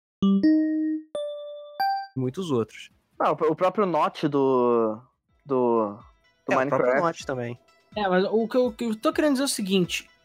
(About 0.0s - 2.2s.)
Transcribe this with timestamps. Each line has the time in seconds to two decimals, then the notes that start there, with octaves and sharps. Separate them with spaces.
0.22 G3
0.43 D#4
1.15 D5
1.80 G5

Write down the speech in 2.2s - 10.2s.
muitos outros. Não, o próprio Notch do. do. do É, o próprio Minecraft. Notch também. É, mas o que, eu, o que eu tô querendo dizer é o seguinte: